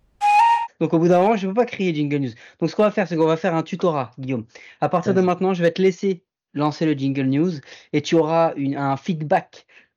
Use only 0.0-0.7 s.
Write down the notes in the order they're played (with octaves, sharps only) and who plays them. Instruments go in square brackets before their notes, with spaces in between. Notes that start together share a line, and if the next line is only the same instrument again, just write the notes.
[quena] G#5
A#5